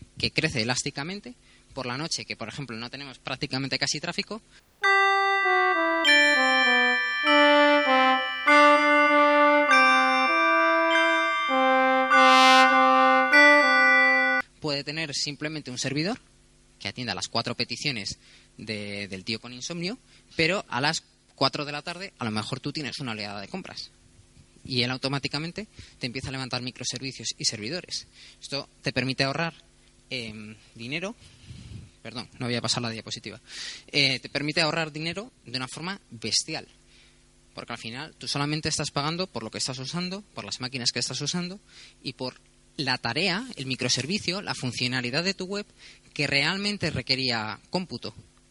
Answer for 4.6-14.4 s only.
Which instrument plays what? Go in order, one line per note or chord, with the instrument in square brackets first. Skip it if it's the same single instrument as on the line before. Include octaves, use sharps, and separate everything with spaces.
[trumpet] G4 [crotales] D6 G6 B6
[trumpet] F#4
E4
[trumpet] D4 [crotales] A6 D7 G7
[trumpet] C4
B3
[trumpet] D4 [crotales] E6 B6 D7 F#7
[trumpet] C4
[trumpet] D4 [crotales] D6 F#6 C7
[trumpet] D4
D4
[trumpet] C4 [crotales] D6 G6 D7
[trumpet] E4
[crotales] G6 C7 G7
[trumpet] C4
[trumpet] C4 [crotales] D6 F#6 C7
[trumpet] C4
[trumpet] D4 [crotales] F#6 B6 D7
[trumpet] C4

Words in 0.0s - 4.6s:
que crece elásticamente. Por la noche, que por ejemplo no tenemos prácticamente casi tráfico,